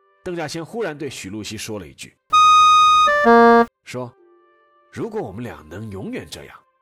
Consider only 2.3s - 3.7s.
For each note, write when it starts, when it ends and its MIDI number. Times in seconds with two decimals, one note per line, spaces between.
2.33 3.07 87
3.07 3.25 74
3.25 3.62 58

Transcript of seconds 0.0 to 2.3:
邓稼先忽然对许露西说了一句